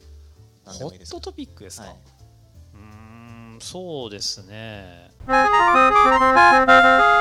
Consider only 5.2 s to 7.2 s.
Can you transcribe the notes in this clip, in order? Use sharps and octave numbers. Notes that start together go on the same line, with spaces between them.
C4 G#5
G#4
A#5
F4
D6
C4 D#6
G#4
D6
C4
A#5
C4 C6
F4 G#5
C4
C4 F5
C4
G#4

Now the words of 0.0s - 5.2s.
何でもいいです hot topic ですか、はい、うんそうですね。